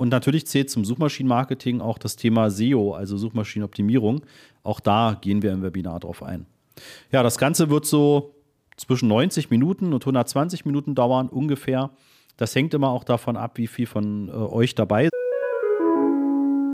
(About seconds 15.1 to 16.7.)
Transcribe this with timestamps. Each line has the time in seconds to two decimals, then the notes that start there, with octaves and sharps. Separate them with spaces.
15.13 B4
15.32 C#5
15.42 B4
15.53 A#4
15.63 G#4
15.80 E4
15.96 C#4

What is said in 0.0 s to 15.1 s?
und natürlich zählt zum Suchmaschinenmarketing auch das Thema SEO, also Suchmaschinenoptimierung. Auch da gehen wir im Webinar drauf ein. Ja, das Ganze wird so zwischen 90 Minuten und 120 Minuten dauern, ungefähr. Das hängt immer auch davon ab, wie viel von äh, euch dabei